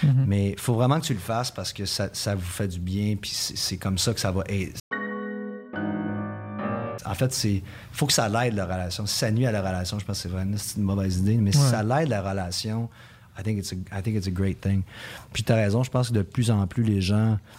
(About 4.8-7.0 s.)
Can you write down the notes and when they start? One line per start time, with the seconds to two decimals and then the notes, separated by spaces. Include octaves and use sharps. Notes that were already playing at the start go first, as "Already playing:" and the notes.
4.91 G#3 B3 C#6 F#6 A#6
5.73 G#1 E3 D4 D#4 F#6
6.08 G#2 D5
6.59 A1 A#2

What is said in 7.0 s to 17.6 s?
en fait, c'est faut que ça l'aide la relation. Si ça nuit à la relation, je pense que c'est vraiment une mauvaise idée. Mais si ça l'aide la relation, I think it's a, I think it's a great thing. Puis tu as raison, je pense que de plus en plus les gens